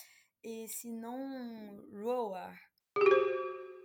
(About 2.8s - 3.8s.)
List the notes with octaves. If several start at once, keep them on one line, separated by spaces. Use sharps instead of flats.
G#4
G4
F#4
C5